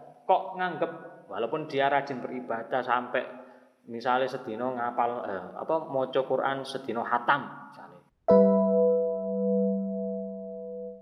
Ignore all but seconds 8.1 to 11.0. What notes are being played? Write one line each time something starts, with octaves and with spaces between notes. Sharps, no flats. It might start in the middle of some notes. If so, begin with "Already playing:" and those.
G3 B4 E5